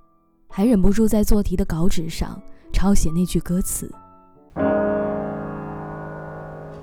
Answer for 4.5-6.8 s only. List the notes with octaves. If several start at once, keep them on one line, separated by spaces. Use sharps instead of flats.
G#1 F#2 D#3 G#3